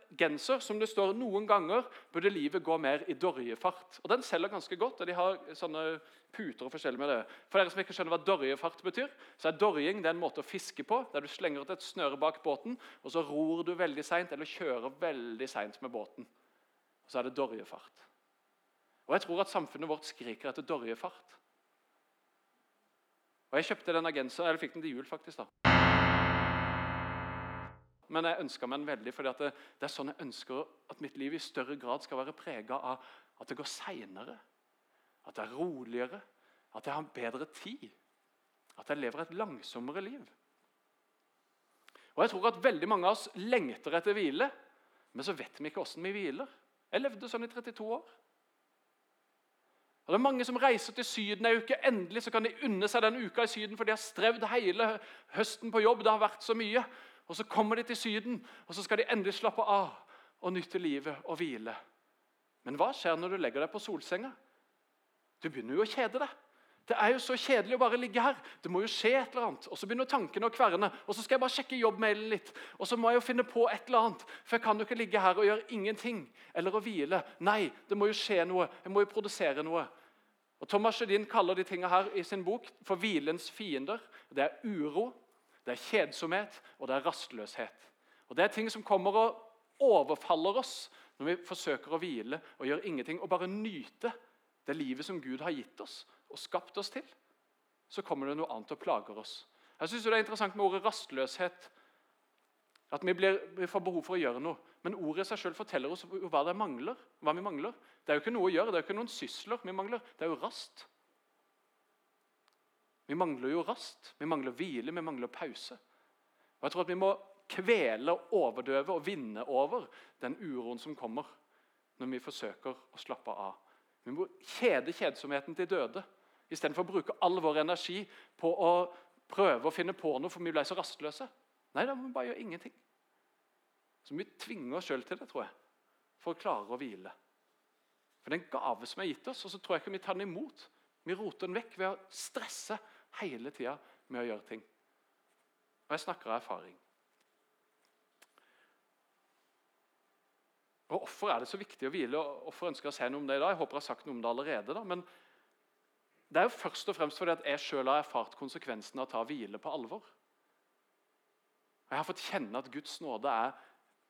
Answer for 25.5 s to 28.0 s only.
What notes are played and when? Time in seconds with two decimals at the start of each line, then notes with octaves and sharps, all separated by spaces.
25.65 B1 F2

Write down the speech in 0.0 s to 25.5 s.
genser som det står noen ganger burde livet gå mer i dorjefart. Og Den selger ganske godt, og de har sånne puter og forskjellig med det. For dere som ikke skjønner hva dorjefart betyr, så er dorjing det er en måte å fiske på, der du slenger ut et snøre bak båten, og så ror du veldig seint eller kjører veldig seint med båten. Og så er det dorjefart. Og Jeg tror at samfunnet vårt skriker etter dorjefart. Og Jeg kjøpte den genseren, eller fikk den til jul, faktisk, da.